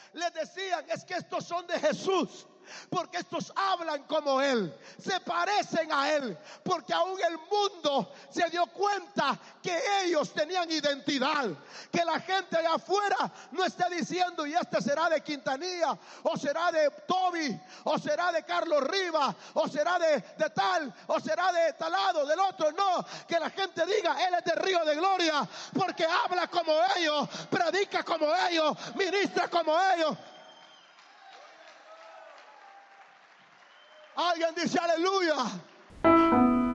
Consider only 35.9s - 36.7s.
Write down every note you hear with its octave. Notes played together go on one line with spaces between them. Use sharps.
E4
B3